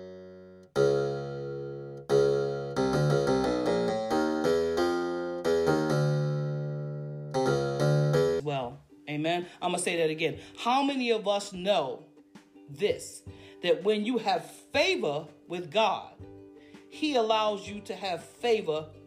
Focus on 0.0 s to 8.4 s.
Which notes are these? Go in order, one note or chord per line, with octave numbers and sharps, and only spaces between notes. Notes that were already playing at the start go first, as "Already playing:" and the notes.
Already playing: F#2
C#2 C#3
C#2 C#3
C2 C3
D2 D3
C#2 C#3
C2 C3
B1 B2
A#1 A#2
A2
D#2 D#3
E2 E3
F2 F3
E2 E3
D#2 D#3
D2 D3
C3
C#2 C#3
D2 D3
E2 E3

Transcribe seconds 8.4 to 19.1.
well? Amen. I'm going to say that again. How many of us know this? That when you have favor with God, He allows you to have favor